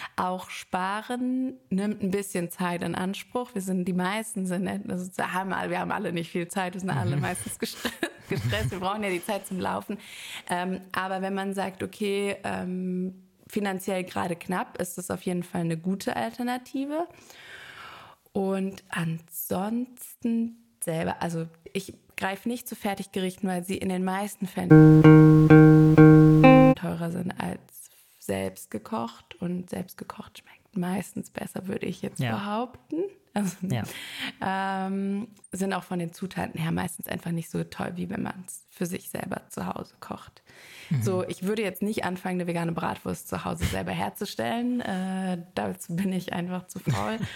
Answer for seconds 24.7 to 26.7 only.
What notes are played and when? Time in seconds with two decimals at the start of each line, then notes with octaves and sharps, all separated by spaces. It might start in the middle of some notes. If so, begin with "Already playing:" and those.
Already playing: D#3
25.04 D#3
25.50 D#3
25.98 D#3
26.44 C4